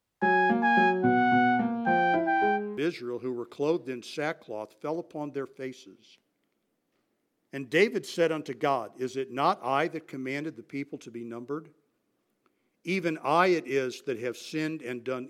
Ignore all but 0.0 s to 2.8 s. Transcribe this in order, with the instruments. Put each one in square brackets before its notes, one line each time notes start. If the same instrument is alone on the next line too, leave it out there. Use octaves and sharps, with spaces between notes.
[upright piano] F#3 [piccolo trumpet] G#5
[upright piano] A#3
[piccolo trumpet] G#5
[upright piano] F#3
[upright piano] B2 [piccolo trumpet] F#5
[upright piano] B2
A#3
[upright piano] F3 [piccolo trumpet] G5
[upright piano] E4
[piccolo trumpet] G5
[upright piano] G#3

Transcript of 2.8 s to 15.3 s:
Israel, who were clothed in sackcloth, fell upon their faces. And David said unto God, Is it not I that commanded the people to be numbered? Even I it is that have sinned and done